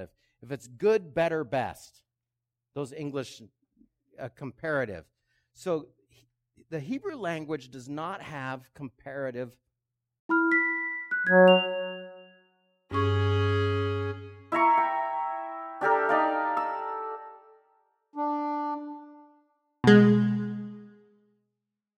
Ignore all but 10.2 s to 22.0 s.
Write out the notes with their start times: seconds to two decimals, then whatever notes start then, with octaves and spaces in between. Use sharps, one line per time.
10.29 E4 B5 F6
10.52 B6
11.11 F#6
11.27 F#3 G#6
11.48 F7
12.91 G2 C#4 G#4 C#6
14.52 E4 E5 A#5 C#6
14.78 G5
15.81 D4 G4 A4 A#4
16.09 D#4 D5 F5
16.57 E6
18.16 D4
19.84 B2 G#3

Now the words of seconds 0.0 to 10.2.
If, if it's good, better, best, those English uh, comparative. So the Hebrew language does not have comparative